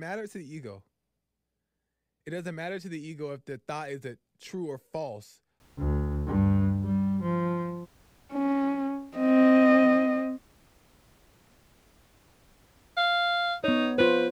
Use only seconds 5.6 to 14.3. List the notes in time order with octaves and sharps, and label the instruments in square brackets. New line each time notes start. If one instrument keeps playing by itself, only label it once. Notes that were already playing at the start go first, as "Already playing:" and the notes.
[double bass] D2
G2
G3
F3
[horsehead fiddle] C#4
C4 D#5
[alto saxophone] F5
[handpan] B3 C#5 [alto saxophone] D#4
[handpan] F4 C5 [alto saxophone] B4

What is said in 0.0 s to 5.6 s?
matter to the ego. It doesn't matter to the ego if the thought is a true or false.